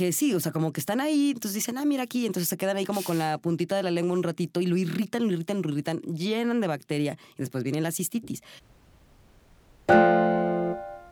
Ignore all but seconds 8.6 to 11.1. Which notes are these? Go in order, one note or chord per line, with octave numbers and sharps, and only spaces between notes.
F3 A3 F4 D5 G5 F#6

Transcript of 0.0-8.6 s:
Que sí, o sea, como que están ahí, entonces dicen, ah, mira aquí, entonces se quedan ahí como con la puntita de la lengua un ratito y lo irritan, lo irritan, lo irritan, llenan de bacteria y después viene la cistitis.